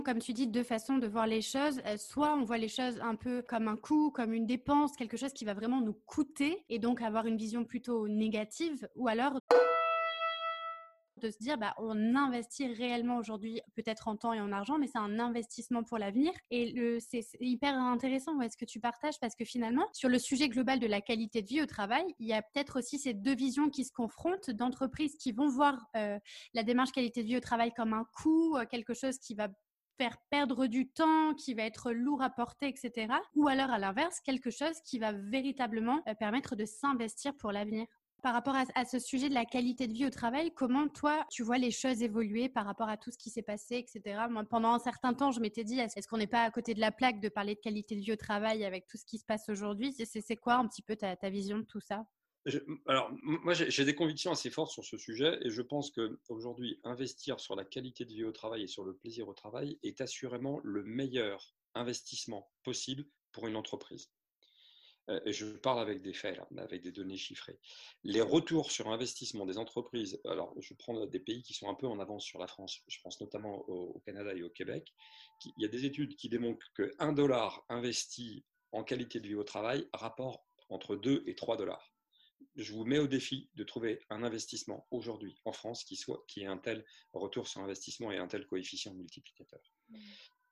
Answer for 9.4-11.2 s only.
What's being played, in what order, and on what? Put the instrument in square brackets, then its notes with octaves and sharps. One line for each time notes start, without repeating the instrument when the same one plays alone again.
[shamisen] B4 G#5 [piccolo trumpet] E5